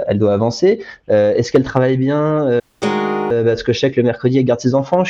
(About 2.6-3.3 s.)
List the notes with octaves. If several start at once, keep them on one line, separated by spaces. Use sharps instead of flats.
D#3 G#3 D4 F#4 A#4